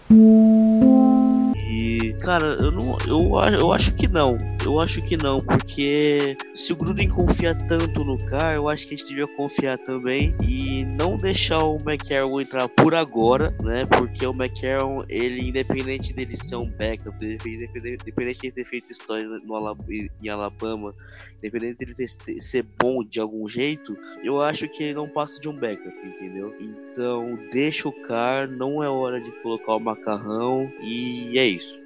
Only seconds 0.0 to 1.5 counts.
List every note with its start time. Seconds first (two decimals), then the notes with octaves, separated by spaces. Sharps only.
0.10 A3
0.82 C4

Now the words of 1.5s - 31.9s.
E, cara, eu não eu, eu acho que não. Eu acho que não, porque se o Gruden confia tanto no Car, eu acho que a gente devia confiar também e não deixar o McCarron entrar por agora, né? Porque o McCarron, ele, independente dele ser um backup, independente, independente de ter feito história no, em Alabama, independente dele ter, ser bom de algum jeito, eu acho que ele não passa de um backup, entendeu? Então, deixa o Car, não é hora de colocar o macarrão e é isso.